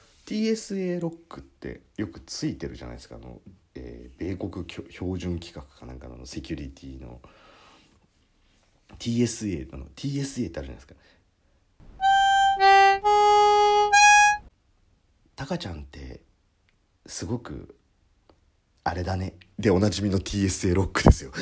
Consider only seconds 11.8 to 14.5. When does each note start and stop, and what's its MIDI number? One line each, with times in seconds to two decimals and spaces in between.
12.02 12.52 79
12.59 12.91 67
13.04 13.86 68
13.93 14.30 80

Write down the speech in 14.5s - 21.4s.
タカちゃんってすごくあれだね。でおなじみの TSA ロックですよ。